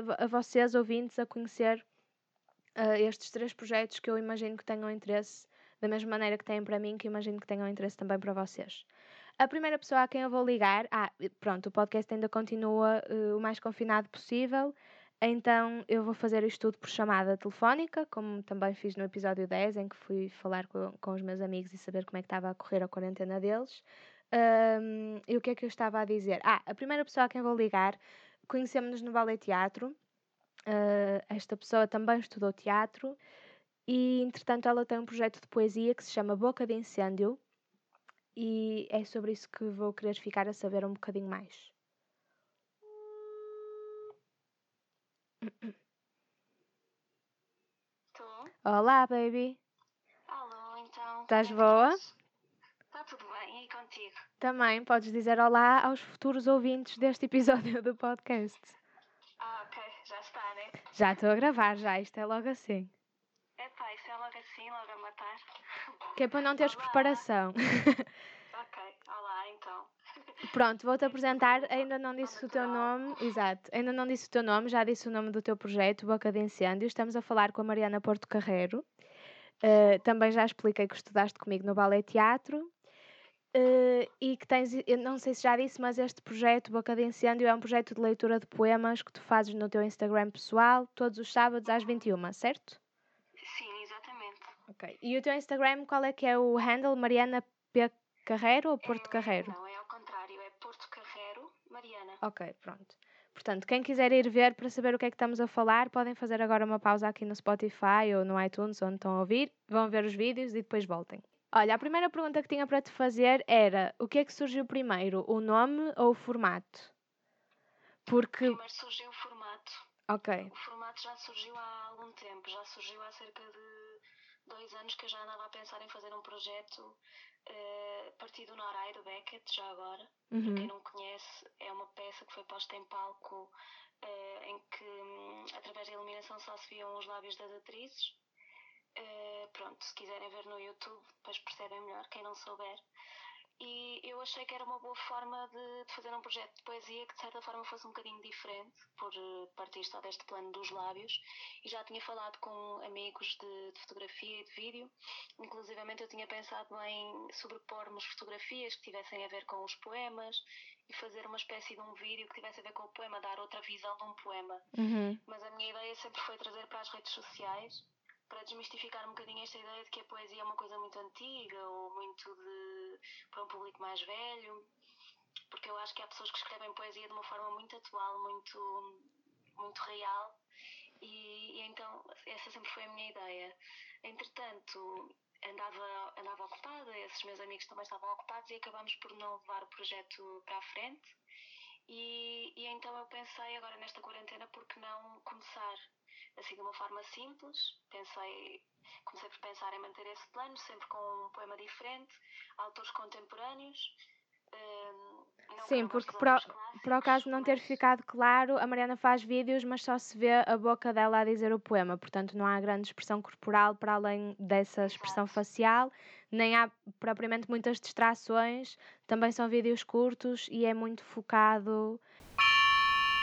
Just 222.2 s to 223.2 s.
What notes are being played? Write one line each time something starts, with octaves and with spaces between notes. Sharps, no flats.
C#6 E6 A6 D7 F7 G7